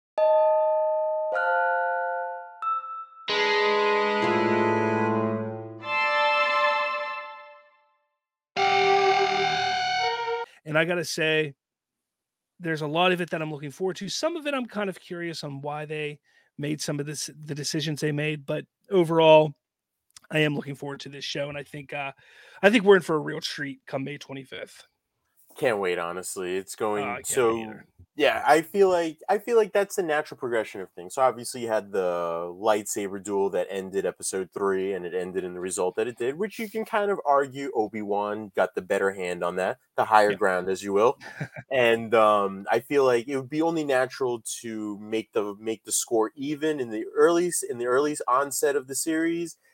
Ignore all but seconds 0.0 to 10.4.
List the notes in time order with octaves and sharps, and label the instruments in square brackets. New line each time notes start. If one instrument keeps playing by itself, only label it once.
[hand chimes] D#5 A5
C5 F5 A5 F6 F#6
E6
[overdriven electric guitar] G#3 [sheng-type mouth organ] D4 B4 G#5
[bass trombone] A2 [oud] E4 F4
[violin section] D5 A5 C6 E6 A6
[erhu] G4 [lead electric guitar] F5 F#5
[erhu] F#6
A#4